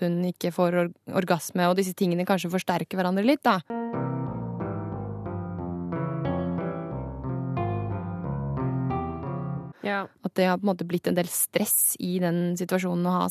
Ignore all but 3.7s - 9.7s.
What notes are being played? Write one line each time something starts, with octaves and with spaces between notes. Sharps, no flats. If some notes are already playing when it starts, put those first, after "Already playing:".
Already playing: A#3
C3 E3 G3
A#1
G#2 E3 G3
G#1
G2 F3
F2
C#3 E3
F2 C#4
E3 G3
C2
C3
F3
G#1 F4
G2 F3
C#2
C3 F3
E2 G4
C#3 F3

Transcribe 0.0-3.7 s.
hun ikke får or orgasme, og disse tingene kanskje forsterker hverandre litt. da.